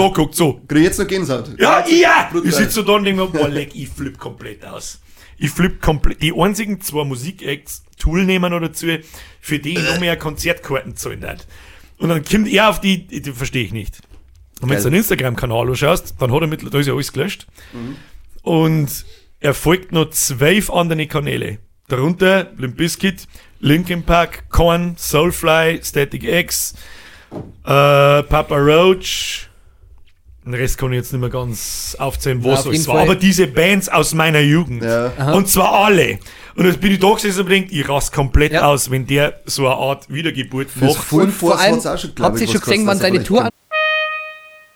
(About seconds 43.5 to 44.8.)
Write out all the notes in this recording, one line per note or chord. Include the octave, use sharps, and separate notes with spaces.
D#5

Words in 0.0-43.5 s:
da geguckt, so. Krieg jetzt noch Gänsehaut? Ja, ja! Brutal. Ich sitze so da und denke mir, boah, leck, ich flipp komplett aus. Ich flipp komplett. Die einzigen zwei Musikacts, Tool nehmen oder dazu, für die ich noch mehr Konzertkarten zahlen hat. Und dann kommt er auf die, die verstehe ich nicht. Und wenn du seinen Instagram-Kanal anschaust, dann hat er mit, da ist ja alles gelöscht. Und er folgt noch zwölf andere Kanäle. Darunter Limp Bizkit, Linkin Park, Korn, Soulfly, Static X, äh, Papa Roach. Den Rest kann ich jetzt nicht mehr ganz aufzählen, Ja, was auf es war. Fall. Aber diese Bands aus meiner Jugend. Ja. Und zwar alle. Und jetzt bin ich da gesessen und denkt, ich rast komplett Ja. aus, wenn der so eine Art Wiedergeburt Fürs macht. Full Und vor allem, auch schon, habt ihr schon gesehen, wann seine Tour kommt.